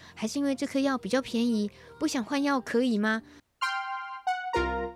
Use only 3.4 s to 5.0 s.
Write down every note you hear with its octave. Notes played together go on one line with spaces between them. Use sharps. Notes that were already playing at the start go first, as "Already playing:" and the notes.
G5 C6 F6
F#5
C2 F4 A#4 A#5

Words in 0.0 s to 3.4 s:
还是因为这颗药比较便宜，不想换药可以吗？